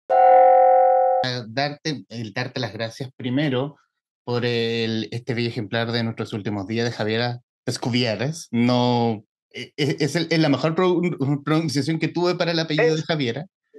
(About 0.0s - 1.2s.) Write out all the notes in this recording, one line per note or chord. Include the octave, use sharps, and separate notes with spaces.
C5 E5 F#5 G5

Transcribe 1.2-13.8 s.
darte, el darte las gracias primero por el, este bello ejemplar de nuestros últimos días de Javiera Descubieres. No, e, e, es, es, la mejor pronunciación que tuve para el apellido de Javiera.